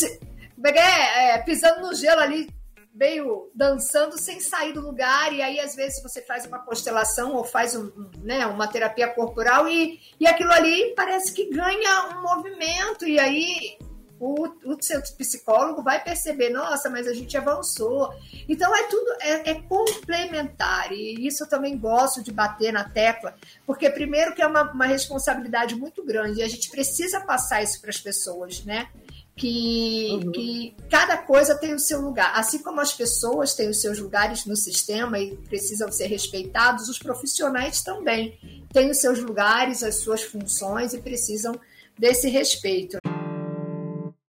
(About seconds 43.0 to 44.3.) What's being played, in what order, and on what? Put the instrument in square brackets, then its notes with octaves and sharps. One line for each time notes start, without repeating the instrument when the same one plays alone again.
[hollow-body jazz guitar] D3 D#3 F3 G3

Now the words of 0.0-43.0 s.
é, é, é, pisando no gelo ali, meio dançando sem sair do lugar, e aí às vezes você faz uma constelação ou faz um, né, uma terapia corporal e, e aquilo ali parece que ganha um movimento, e aí o, o seu psicólogo vai perceber, nossa, mas a gente avançou. Então é tudo, é, é, complementar, e isso eu também gosto de bater na tecla, porque primeiro que é uma, uma responsabilidade muito grande, e a gente precisa passar isso para as pessoas, né? Que, uhum. que cada coisa tem o seu lugar. Assim como as pessoas têm os seus lugares no sistema e precisam ser respeitados, os profissionais também têm os seus lugares, as suas funções e precisam desse respeito,